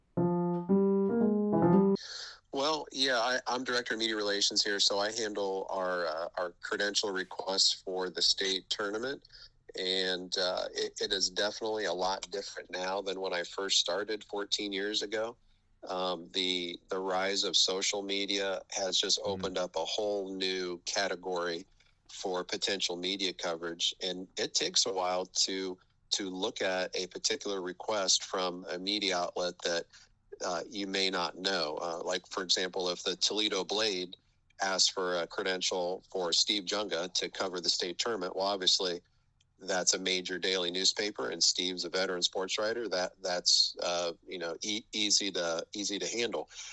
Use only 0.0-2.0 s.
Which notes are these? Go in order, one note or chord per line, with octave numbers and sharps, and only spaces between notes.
F3
G3
A#3
G#3
E3
F3
G3